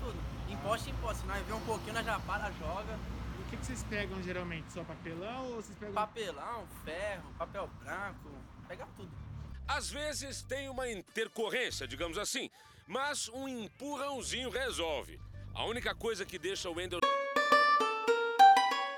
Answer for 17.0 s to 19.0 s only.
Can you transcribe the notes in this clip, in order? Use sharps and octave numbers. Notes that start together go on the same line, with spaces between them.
C#5
D5
D5
A4
A#4
G5
B5
C#5